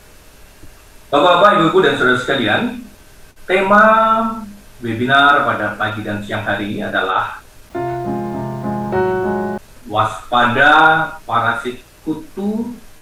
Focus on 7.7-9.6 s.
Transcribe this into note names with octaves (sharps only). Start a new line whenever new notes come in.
C3 F4
F3 G#3 C4
C3
F3 G#3 C4
A2 F#3 F#4
F3 G#3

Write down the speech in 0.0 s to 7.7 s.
Bapak-bapak, ibu-ibu dan saudara sekalian, tema webinar pada pagi dan siang hari ini adalah